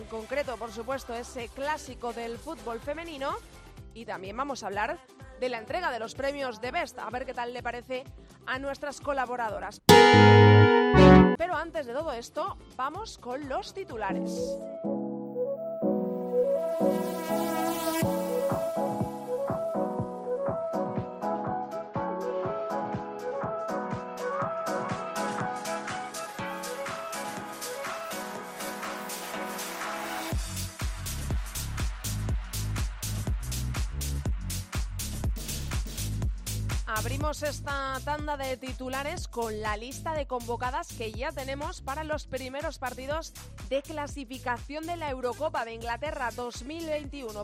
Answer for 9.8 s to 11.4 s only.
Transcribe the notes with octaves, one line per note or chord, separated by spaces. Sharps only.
B3 G#4 A#4
G#2
C#2 F#3 D4 F#4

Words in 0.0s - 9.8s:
concreto, por supuesto, ese clásico del fútbol femenino. Y también vamos a hablar de la entrega de los premios de Best, a ver qué tal le parece a nuestras colaboradoras.